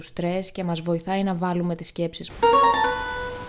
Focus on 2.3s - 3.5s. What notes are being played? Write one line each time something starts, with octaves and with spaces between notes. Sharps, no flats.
A#4
C#5
A#5
A5
B4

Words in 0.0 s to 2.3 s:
στρες και μας βοηθάει να βάλουμε τις σκέψεις